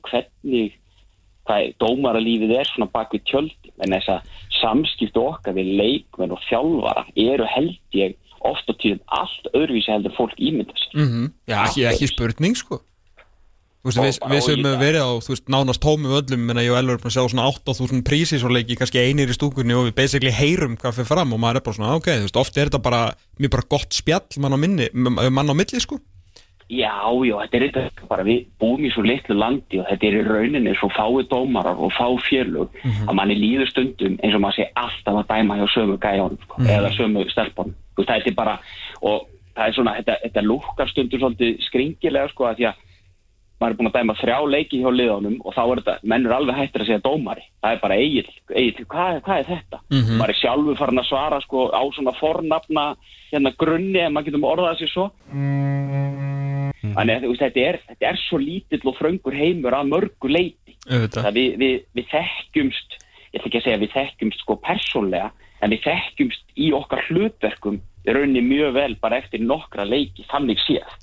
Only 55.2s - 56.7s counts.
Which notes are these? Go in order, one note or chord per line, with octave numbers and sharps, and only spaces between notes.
C#3
C#3
C#3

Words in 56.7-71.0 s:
Þannig að þú veist, þetta er, þetta er svo lítill og fröngur heimur að mörgu leiti við, við, við þekkjumst ég ætla ekki að segja við þekkjumst sko persónlega en við þekkjumst í okkar hlutverkum í rauninni mjög vel bara eftir nokkra leiki þannig séð.